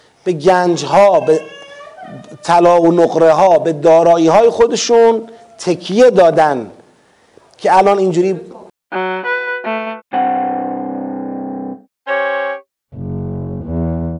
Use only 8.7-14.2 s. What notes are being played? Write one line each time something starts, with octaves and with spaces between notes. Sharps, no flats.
F#3
B4
A3
C2 G2 C4 F#5
C#4 G4 C5 C#5
F#1
E2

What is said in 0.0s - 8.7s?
به گنج ها به طلا و نقره ها به دارایی های خودشون تکیه دادن که الان اینجوری